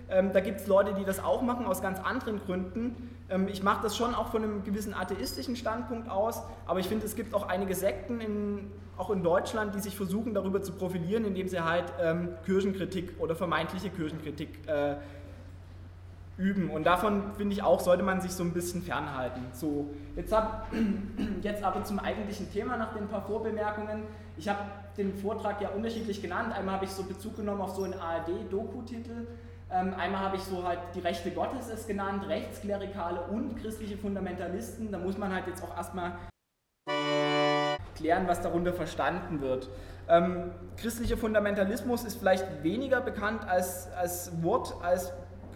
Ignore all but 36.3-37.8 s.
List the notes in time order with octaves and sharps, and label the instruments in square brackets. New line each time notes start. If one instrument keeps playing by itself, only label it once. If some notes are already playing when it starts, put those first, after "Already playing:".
[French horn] D3 [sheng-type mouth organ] F#4 D5 B5